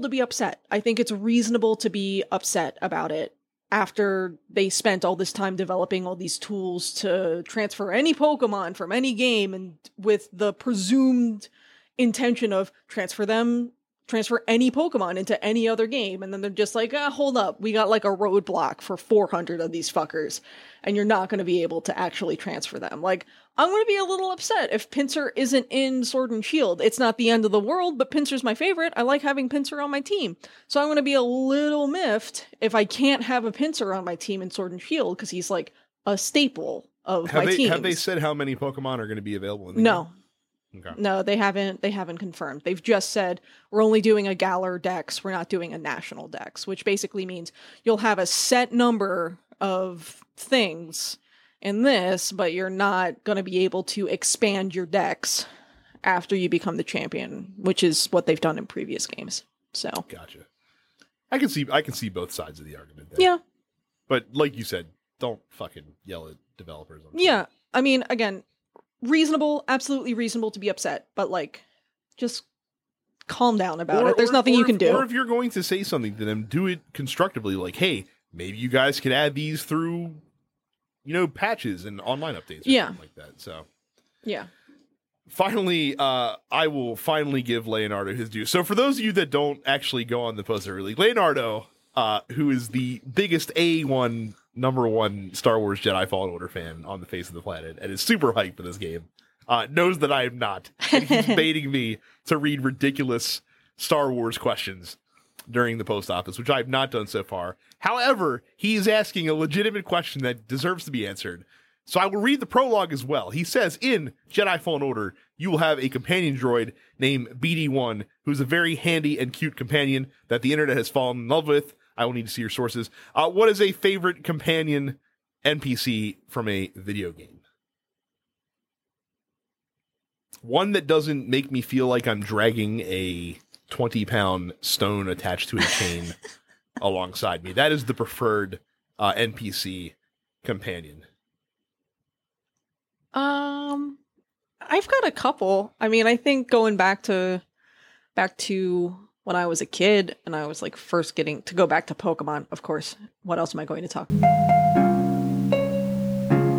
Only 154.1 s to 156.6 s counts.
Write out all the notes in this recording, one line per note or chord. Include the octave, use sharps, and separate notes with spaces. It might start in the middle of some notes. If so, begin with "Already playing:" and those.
Already playing: G2 D#3 G#3
F5
F5
C2 C3 G3 C#4 F4
C#5
C#2 C#3 F3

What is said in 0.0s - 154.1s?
to be upset. I think it's reasonable to be upset about it after they spent all this time developing all these tools to transfer any Pokemon from any game and with the presumed intention of transfer them transfer any Pokemon into any other game and then they're just like, ah, hold up, we got like a roadblock for 400 of these fuckers and you're not going to be able to actually transfer them. Like, I'm going to be a little upset if Pinsir isn't in Sword and Shield. It's not the end of the world, but Pinsir's my favorite. I like having Pinsir on my team. So I'm going to be a little miffed if I can't have a Pinsir on my team in Sword and Shield because he's like a staple of Have my they team. have they said how many Pokemon are going to be available in the No, game? Okay. no, they haven't. They haven't confirmed. They've just said we're only doing a Galar Dex. We're not doing a national Dex, which basically means you'll have a set number of things in this, but you're not going to be able to expand your Dex after you become the champion, which is what they've done in previous games. So Gotcha. I can see I can see both sides of the argument there. yeah, But like you said, don't fucking yell at developers. On yeah. I mean, again, reasonable, absolutely reasonable to be upset, but like, just calm down about it. There's nothing you can if- do. Or if you're going to say something to them, do it constructively. Like, hey, maybe you guys could add these through, you know, patches and online updates. Or Yeah. something like that. So yeah. finally, uh, I will finally give Leonardo his due. So for those of you that don't actually go on the poster early, Leonardo, uh, who is the biggest A1 number one Star Wars Jedi Fallen Order fan on the face of the planet and is super hyped for this game, uh, knows that I am not. And he's baiting me to read ridiculous Star Wars questions during the post office, which I've not done so far. However, he is asking a legitimate question that deserves to be answered. So I will read the prologue as well. He says, in Jedi Fallen Order, you will have a companion droid named BD1, who's a very handy and cute companion that the internet has fallen in love with. I will need to see your sources. Uh, what is a favorite companion NPC from a video game? One that doesn't make me feel like I'm dragging a twenty pound stone attached to a chain alongside me. That is the preferred uh, NPC companion. Um, I've got a couple. I mean, I think going back to back to when I was a kid and I was like first getting to go back to Pokemon. Of course, what else am I going to talk